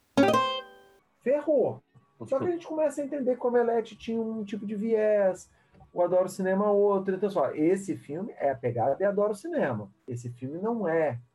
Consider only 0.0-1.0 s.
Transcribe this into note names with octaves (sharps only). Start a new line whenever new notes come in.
C#4
G4
D#5
C5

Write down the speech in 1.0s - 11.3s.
Ferrou. Só que a gente começa a entender que o Omelete tinha um tipo de viés, o Adoro Cinema outro. Então, só, esse filme é a pegada de Adoro Cinema. Esse filme não é